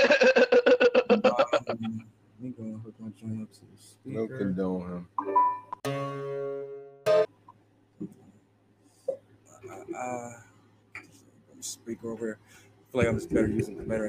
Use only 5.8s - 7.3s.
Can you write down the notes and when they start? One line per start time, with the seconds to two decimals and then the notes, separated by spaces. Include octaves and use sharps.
5.85 C#3
7.06 F3 A3 D#4 A4